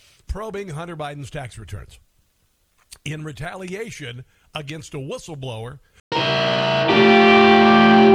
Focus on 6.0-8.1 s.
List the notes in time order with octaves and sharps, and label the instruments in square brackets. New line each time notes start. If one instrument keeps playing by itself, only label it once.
[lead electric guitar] E4 A#4
[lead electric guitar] A3 F4 [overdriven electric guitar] G4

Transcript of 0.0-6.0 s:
probing Hunter Biden's tax returns in retaliation against a whistleblower